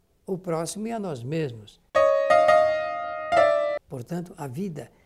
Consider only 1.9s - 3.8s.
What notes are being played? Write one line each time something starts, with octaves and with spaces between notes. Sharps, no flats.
C#5 D#5
D#5 F5
D#5 F5
F5
D5 E5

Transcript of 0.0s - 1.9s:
o próximo e a nós mesmos.